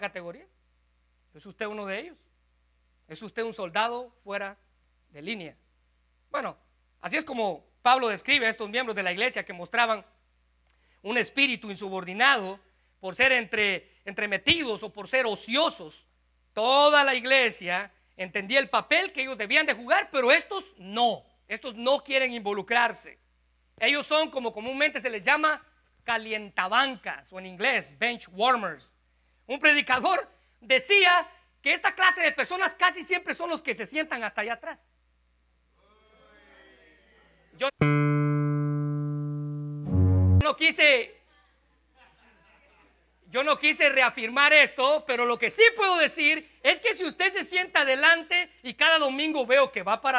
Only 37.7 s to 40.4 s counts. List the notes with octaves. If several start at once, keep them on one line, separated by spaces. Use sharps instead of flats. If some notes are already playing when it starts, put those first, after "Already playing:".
D3
F#2